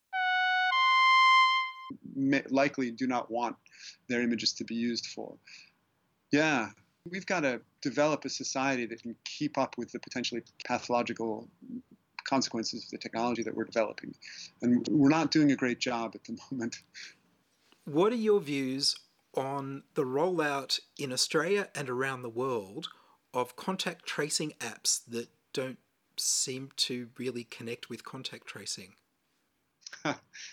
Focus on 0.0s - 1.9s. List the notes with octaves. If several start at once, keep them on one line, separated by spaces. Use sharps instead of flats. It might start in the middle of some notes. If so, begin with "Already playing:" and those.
F#5
C6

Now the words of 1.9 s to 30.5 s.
may, likely do not want their images to be used for. Yeah, we've got to develop a society that can keep up with the potentially pathological consequences of the technology that we're developing. And we're not doing a great job at the moment. What are your views on the rollout in Australia and around the world of contact tracing apps that don't seem to really connect with contact tracing.